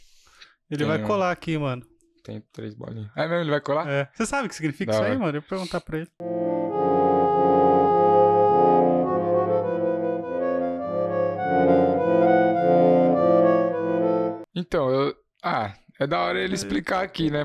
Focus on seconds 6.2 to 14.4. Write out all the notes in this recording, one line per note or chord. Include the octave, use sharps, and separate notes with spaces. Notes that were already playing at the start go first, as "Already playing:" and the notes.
Already playing: A2 F3
D4
F#2 D3 F3 G#4
F#2 D3 F3
G#2 F3
F2 D3 F3
G#2 F3 F#4
F4
F#4
A4
A2 F3 B4
B4
B4
F2 F3 B4
C#5
F5
G#2 F3 D5
C#5
F#2 D3 F3 F#5
F5
A2 F3 B4
F5
F#5
F2 D3 F3 F5
A2 F3 D5
C#5
A2 F3 B4
A4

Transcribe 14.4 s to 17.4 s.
Então, eu. Ah, é da hora ele explicar aqui, né?